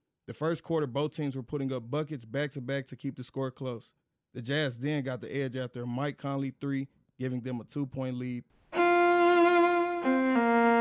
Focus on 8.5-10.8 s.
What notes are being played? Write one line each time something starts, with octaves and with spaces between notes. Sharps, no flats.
F4
C4
A#3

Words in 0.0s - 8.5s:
The first quarter, both teams were putting up buckets back to back to keep the score close. The Jazz then got the edge after Mike Conley three, giving them a two-point lead,